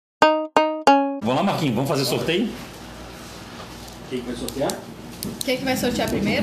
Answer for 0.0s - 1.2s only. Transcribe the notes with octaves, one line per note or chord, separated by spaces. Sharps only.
D#4
D#4
C#4